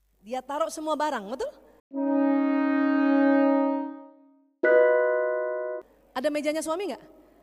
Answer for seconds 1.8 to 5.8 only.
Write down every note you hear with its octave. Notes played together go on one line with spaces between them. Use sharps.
C#4 D#4
F4 F#4 B4 D#5 F#6 B6